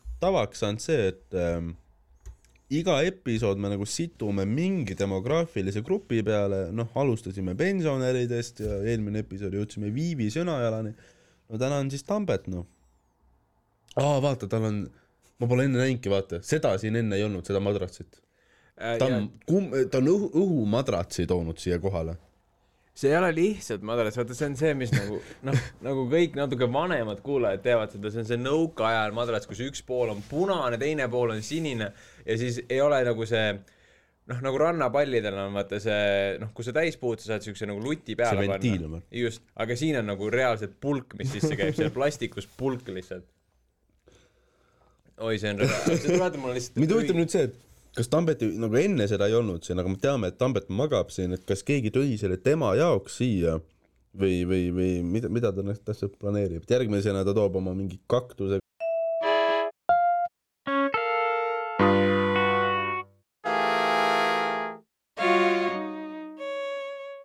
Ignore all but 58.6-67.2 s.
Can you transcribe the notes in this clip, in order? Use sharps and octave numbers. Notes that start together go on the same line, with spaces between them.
E5
E4 G#4 D5
F5
C#4 C#5
A4 A#4 F5
G2 F4 B4 D#6
F#4
E3 A3 F4 G4 G#4 A#4
G3 F4 F#4 C#5 D#5 F5
D#4
C#5